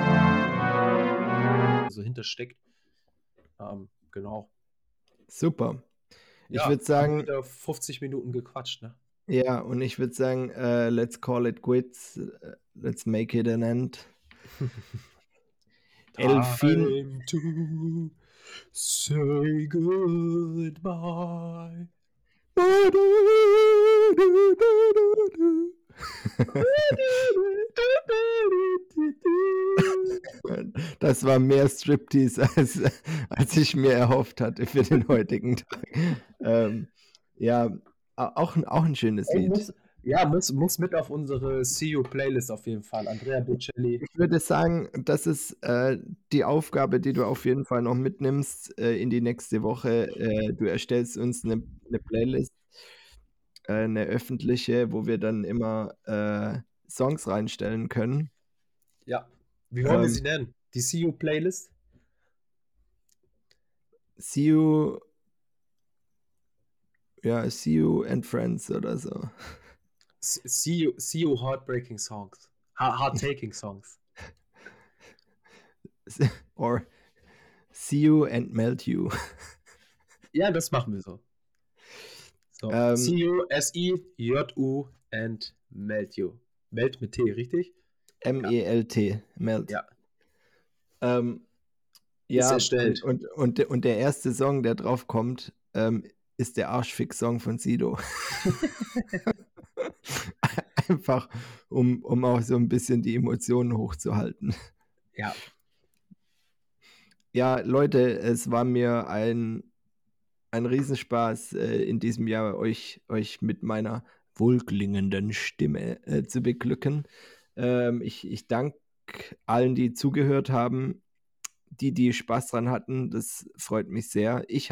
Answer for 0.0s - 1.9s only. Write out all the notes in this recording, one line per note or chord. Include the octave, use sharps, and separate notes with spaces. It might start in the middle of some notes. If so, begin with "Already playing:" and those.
Already playing: F2 D3 F3 A3 C5
A#2 F#3 B3 F#4
F4
B2 G3 A#3 F#4
G#4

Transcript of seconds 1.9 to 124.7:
so hintersteckt. Ähm, genau. Super. ich ja, würde sagen. Wieder 50 Minuten gequatscht, ne? Ja, und ich würde sagen, uh, let's call it quits. let's make it an end. Elfin. to say goodbye. Das war mehr Striptease, als, als ich mir erhofft hatte für den heutigen Tag. Ähm, ja, auch, auch ein schönes Lied. Muss, ja, muss, muss mit auf unsere See You Playlist auf jeden Fall. Andrea Bocelli. Ich würde sagen, das ist äh, die Aufgabe, die du auf jeden Fall noch mitnimmst äh, in die nächste Woche. Äh, du erstellst uns eine, eine Playlist, äh, eine öffentliche, wo wir dann immer äh, Songs reinstellen können. Ja. Wie wollen ähm, wir sie nennen? Die See You Playlist? See You. Ja, See You and Friends oder so. See You, see you Heartbreaking Songs. Heart-taking Songs. Or See You and Melt You. Ja, das machen wir so. so ähm, see You, S-I-J-U and Melt You. Melt mit T, richtig? M-E-L-T. Melt. Ja. Ähm, ja, und, und, und, und, der erste Song, der drauf kommt, ähm, ist der Arschfix-Song von Sido. Einfach, um, um auch so ein bisschen die Emotionen hochzuhalten. Ja. Ja, Leute, es war mir ein, ein Riesenspaß äh, in diesem Jahr, euch, euch mit meiner wohlklingenden Stimme äh, zu beglücken. Ähm, ich ich danke allen, die zugehört haben, die, die Spaß dran hatten. Das freut mich sehr. Ich